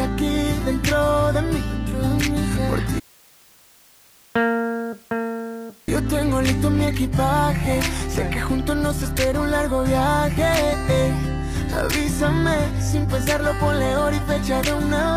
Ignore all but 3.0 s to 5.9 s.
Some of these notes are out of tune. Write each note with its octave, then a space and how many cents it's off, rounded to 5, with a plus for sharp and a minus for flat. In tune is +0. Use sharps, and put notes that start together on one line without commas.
A#3 -15
A#3 -35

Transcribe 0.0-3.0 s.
aquí dentro de mí. Por